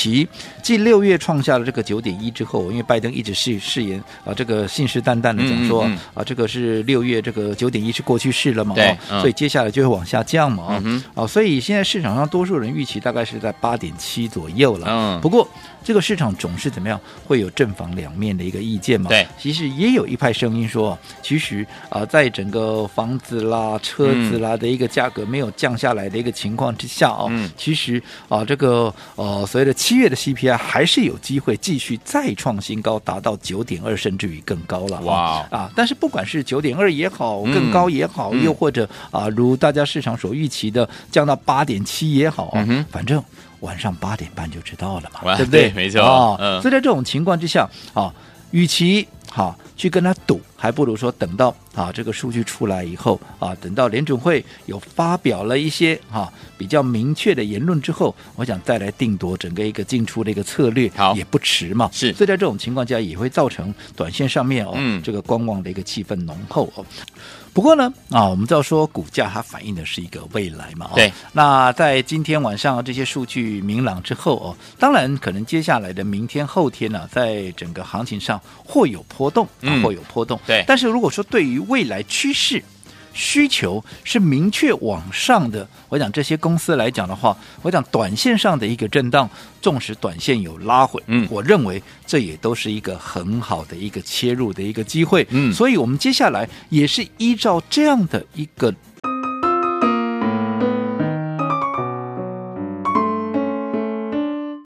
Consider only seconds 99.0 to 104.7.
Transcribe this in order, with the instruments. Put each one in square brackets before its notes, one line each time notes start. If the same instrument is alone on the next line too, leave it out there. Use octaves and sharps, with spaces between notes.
[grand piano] C4 D#6
D#6
F4 E6
D#6
A#3 D#6
A2
B3
D#3
C#4 D#6
D6
C#6
B2 D6
F#3
G2
C#6
A3 C6
C#4
A3
D4